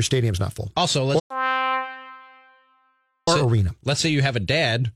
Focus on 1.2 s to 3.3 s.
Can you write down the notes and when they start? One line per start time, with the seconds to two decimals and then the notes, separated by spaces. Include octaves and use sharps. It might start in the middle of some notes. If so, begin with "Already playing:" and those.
1.31 C4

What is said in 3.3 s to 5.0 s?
or say, arena. Let's say you have a dad